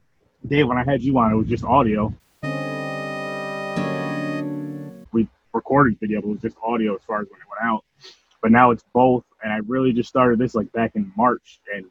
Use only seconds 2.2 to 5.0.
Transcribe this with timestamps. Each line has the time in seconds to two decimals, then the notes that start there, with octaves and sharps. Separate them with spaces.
2.43 D3 G3 C4 C#4 D#5
3.76 D3 F#3 A#3 C#4 D4 C#5